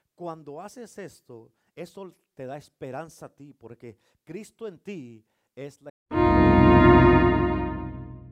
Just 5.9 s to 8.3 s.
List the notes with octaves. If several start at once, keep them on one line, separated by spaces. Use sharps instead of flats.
F1 B1 G2 D#4 F4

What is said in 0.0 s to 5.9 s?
cuando haces esto, eso te da esperanza a ti, porque Cristo en ti es la